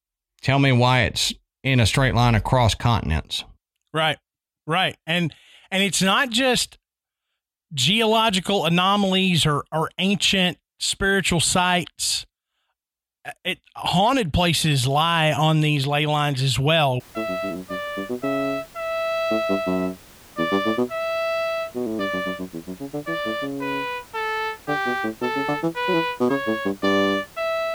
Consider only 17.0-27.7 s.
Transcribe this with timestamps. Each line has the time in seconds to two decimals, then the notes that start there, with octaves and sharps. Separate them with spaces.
17.15 A2 E5
17.28 F#2
17.43 G2
17.50 E2
17.55 F#2
17.69 F#2 D5
17.97 G2
18.09 B2
18.23 C#3 E5
18.77 E5
19.31 A2
19.49 G2
19.67 F#2
20.38 E2 D5
20.51 G2
20.65 A2
20.78 B2
20.91 E5
21.75 B2
21.87 A2
21.99 G2 D5
22.13 F#2
22.26 F#2
22.39 F#2
22.53 E2
22.67 F#2
22.80 C#3
22.94 D3
23.07 E3 D5
23.25 A2
23.42 C#3
23.60 B4
24.14 A4
24.68 D3 G4
24.86 B2
25.04 A2
25.21 B2 A4
25.36 C#3
25.48 D3
25.63 E3
25.75 B4
25.88 F#3
25.94 E3
26.20 B2
26.29 C#3 C#5
26.47 A2
26.65 G2
26.83 G2 D5
27.37 E5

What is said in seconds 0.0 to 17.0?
tell me why it's in a straight line across continents. Right. Right. And and it's not just geological anomalies or, or ancient spiritual sites. It haunted places lie on these ley lines as well.